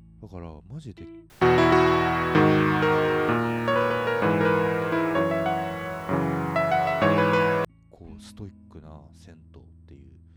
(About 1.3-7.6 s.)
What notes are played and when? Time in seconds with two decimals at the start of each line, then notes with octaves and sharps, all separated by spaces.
1.41 E2 B2 F#4
1.58 E4
1.72 F#4
2.35 G#2 D#3
2.82 A#4
3.29 A#2
3.68 C#5
3.76 B4
3.90 B4
4.07 A#4
4.22 G#2 E3 B4
4.41 A#4
4.45 B4
4.92 E4
5.15 F#2 E3 C#5
5.31 E5
5.46 F#5
6.09 F#2 C#3 E3
6.56 E5
6.71 F#5
6.87 E5
7.01 G#2 E3 C#5
7.18 B4
7.33 B4